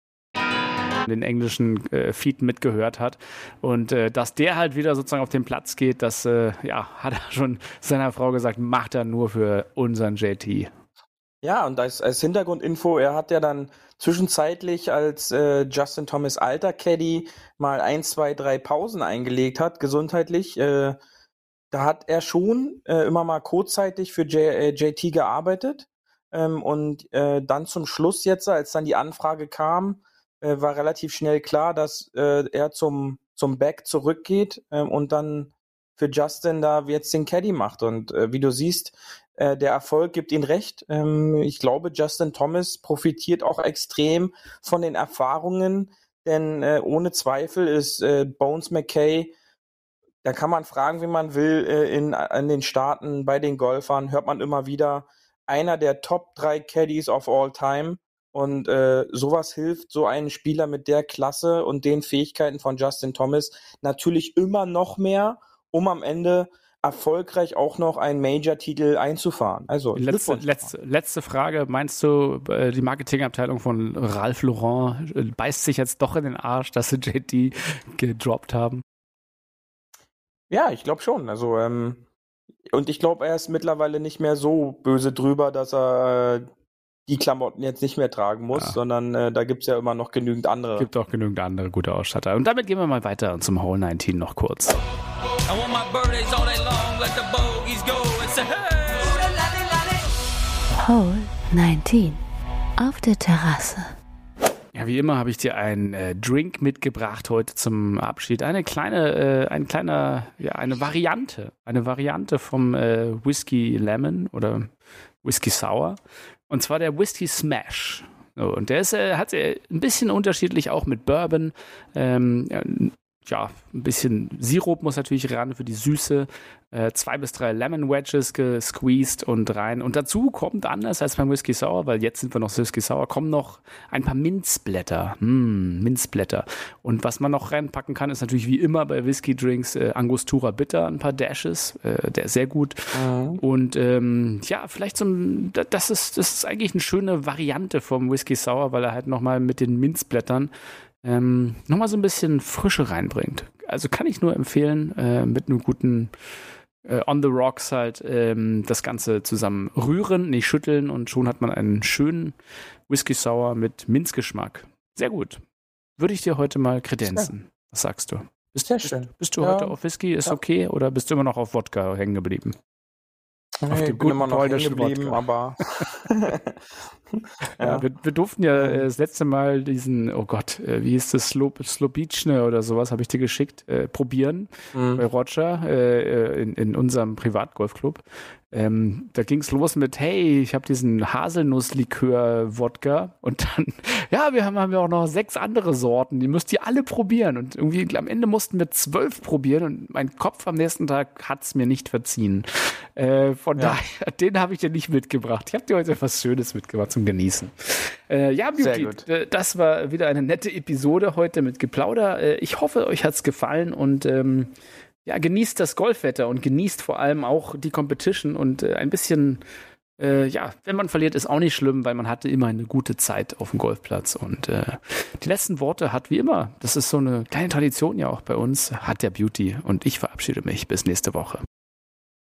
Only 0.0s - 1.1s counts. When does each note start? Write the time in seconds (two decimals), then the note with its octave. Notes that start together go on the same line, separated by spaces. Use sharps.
0.36 F3 B3 D#4 A#4
0.51 B4 C#5
0.77 B3
0.91 G#3 A3 C5 G5